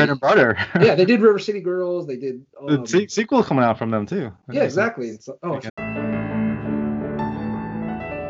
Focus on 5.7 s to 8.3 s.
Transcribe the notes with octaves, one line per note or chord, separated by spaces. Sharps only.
A1 E5
A2 A3 D4
A1
A2 A3 D4
D2
D3 F#3 A3 D4
D2
D3 F#3 A3 D4
A1 A5
A2 E3
A1
A2 E3
E5
E1 F#5
E5
D3 D5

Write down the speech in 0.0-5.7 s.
bread and butter. yeah, they did River City Girls. They did. the Um, se- sequel coming out from them too. yeah, exactly. It's, oh, I Okay.